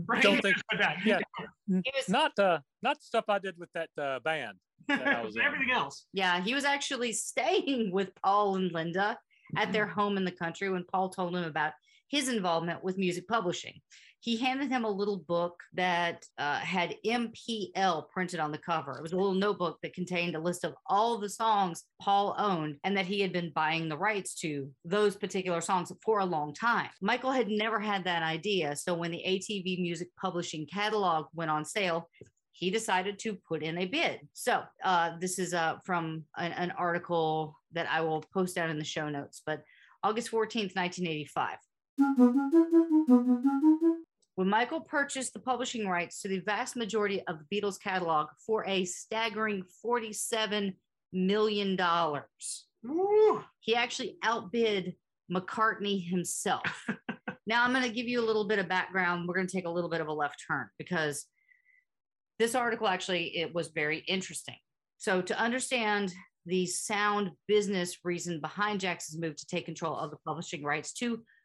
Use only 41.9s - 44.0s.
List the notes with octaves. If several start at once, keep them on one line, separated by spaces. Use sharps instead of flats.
C#4
B3
C#4
E4
E4
D#4
B3
B3
C#4
D#4
E4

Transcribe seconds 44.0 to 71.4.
When Michael purchased the publishing rights to the vast majority of the Beatles catalog for a staggering $47 million, Woo. he actually outbid McCartney himself. now I'm going to give you a little bit of background. We're going to take a little bit of a left turn because this article actually it was very interesting. So to understand the sound business reason behind Jackson's move to take control of the publishing rights to